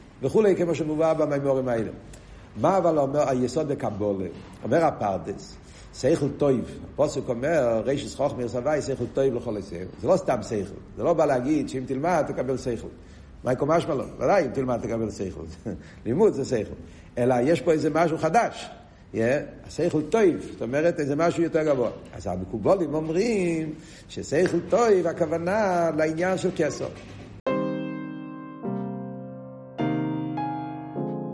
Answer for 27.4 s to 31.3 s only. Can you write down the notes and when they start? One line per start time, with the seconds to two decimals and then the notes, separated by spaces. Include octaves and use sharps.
27.47 D#3 G3 C4 C5
28.63 C3 G3 A#3
29.78 C3 D#3 A#3 F5
30.37 G#5
30.95 D3 F3 G#3 C4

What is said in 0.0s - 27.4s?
וכולי, כמו שמובא במאמרים האלה. מה אבל אומר היסוד בקבלה? אומר הפרדס, שכל טוב, הפסוק אומר, ראשית חכמה יראת השם, שכל טוב לכל עושיהם. זה לא סתם שכל, זה לא בא להגיד שאם תלמד תקבל. מאי קא משמע לן? ודאי אם תלמד תקבל שכל. לימוד זה שכל. אלא יש פה איזה משהו חדש. השכל טוב, זאת אומרת איזה משהו יותר גבוה. אז המקובלים אומרים ששכל טוב הכוונה לעניין של כתר.